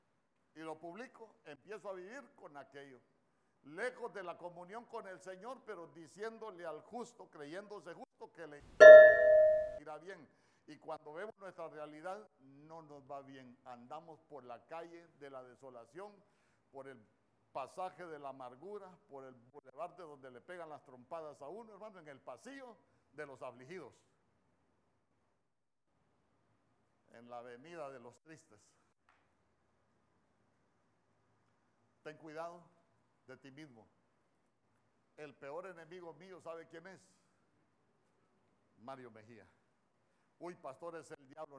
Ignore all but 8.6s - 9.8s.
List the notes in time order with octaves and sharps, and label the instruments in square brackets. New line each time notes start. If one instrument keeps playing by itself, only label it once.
[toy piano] B4 D#5 E5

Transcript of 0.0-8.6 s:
y lo publico, empiezo a vivir con aquello. Lejos de la comunión con el Señor, pero diciéndole al justo, creyéndose justo, que le